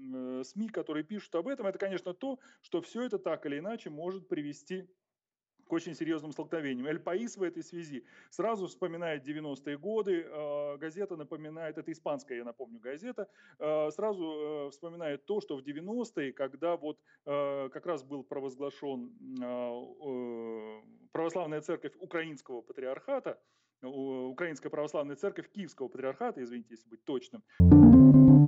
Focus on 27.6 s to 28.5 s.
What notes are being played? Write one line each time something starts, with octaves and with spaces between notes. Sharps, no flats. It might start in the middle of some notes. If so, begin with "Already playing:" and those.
Already playing: F2
D3 D4
A#3
C4
D3
C4
D3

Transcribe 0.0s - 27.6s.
э, СМИ, которые пишут об этом, это, конечно, то, что все это так или иначе может привести к очень серьезным столкновениям. Эль Паис в этой связи сразу вспоминает 90-е годы, э, газета напоминает, это испанская, я напомню, газета, э, сразу вспоминает то, что в 90-е, когда вот как раз был провозглашен православная церковь украинского патриархата, Украинская православная церковь Киевского патриархата, извините, если быть точным,